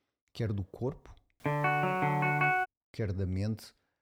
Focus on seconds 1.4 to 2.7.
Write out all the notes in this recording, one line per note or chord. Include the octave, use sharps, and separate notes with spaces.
D3
F#4
F#3
D3
F#4
F#4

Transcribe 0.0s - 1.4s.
quer do corpo,